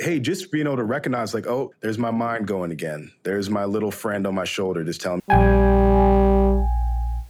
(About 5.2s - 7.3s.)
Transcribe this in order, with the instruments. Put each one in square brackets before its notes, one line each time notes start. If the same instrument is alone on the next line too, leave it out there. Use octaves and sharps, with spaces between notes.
[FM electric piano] A#1 G5 G#5 [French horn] G3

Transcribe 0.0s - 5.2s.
hey, just being able to recognize like, oh, there's my mind going again. There's my little friend on my shoulder just telling